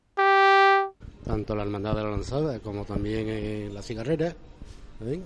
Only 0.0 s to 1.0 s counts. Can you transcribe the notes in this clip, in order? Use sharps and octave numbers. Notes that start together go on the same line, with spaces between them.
G4